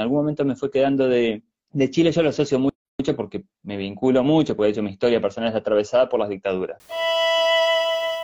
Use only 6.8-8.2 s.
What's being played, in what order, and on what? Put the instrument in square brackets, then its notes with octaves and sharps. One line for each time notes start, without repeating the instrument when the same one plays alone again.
[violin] E5 B5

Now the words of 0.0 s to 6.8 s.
algún momento me fue quedando de, Chile, yo lo asocio mucho porque me vinculo mucho, porque de hecho mi historia personal es atravesada por las dictaduras,